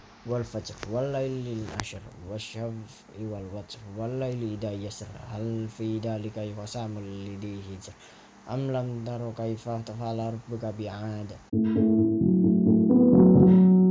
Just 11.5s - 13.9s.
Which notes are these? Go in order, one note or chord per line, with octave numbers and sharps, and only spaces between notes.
A2
A2
A2
F#3
A2
A2
B3
F#3
F#3